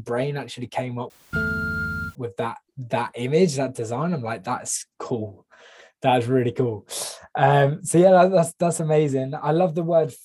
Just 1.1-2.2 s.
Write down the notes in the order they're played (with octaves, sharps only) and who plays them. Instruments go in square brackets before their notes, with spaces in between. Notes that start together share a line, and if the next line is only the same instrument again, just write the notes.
[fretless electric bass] G1 E2 A3 [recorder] F6